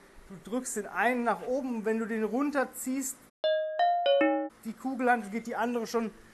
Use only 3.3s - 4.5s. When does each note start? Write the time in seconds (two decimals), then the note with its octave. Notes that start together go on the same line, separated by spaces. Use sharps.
3.44 D#5
3.79 F5
4.06 C#5
4.21 D#4